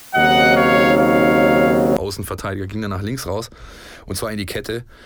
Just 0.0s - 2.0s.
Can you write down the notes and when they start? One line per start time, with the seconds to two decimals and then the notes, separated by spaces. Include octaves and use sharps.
0.14 D#2 C#3 F#3 C4 D#4 D#5 F#5
0.55 C#5 F5
0.97 C#5 F5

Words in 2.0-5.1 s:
Außenverteidiger, ging dann nach links raus und zwar in die Kette,